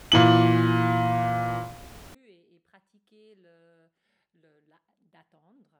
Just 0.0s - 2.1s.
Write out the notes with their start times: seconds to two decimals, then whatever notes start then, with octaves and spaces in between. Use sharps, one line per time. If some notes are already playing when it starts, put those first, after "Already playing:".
0.12 A#2 E3 F#7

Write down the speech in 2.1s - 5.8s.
et, et pratiqué le, le d'attendre